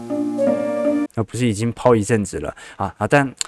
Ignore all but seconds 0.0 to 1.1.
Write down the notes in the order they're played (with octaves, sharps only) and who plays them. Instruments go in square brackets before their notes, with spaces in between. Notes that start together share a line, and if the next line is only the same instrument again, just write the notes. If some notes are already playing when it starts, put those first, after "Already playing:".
Already playing: [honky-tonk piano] A#2
D4
[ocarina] C#5
[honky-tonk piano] A#3 [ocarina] D5
[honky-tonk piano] D4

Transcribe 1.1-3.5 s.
那不是已经抛一阵子了啊啊！但